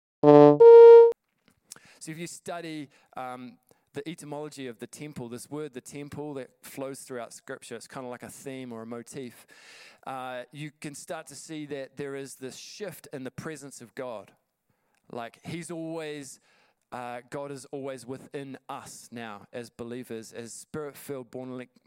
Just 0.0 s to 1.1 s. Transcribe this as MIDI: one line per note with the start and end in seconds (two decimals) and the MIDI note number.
0.23 0.50 50
0.61 1.07 70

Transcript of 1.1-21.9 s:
So if you study um, the etymology of the temple, this word, the temple, that flows throughout Scripture, it's kind of like a theme or a motif. Uh, you can start to see that there is this shift in the presence of God. Like He's always uh, God is always within us now as believers, as spirit filled, born,